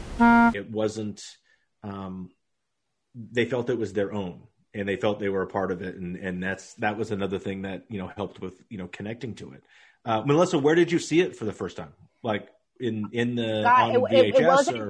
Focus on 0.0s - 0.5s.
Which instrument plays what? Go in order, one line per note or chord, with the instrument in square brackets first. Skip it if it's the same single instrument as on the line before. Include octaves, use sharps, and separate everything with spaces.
[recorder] A#3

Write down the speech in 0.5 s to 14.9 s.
It wasn't. Um, they felt it was their own, and they felt they were a part of it, and and that's that was another thing that you know helped with you know connecting to it. Uh, Melissa, where did you see it for the first time? Like in in the God, it, it, it, wasn't or?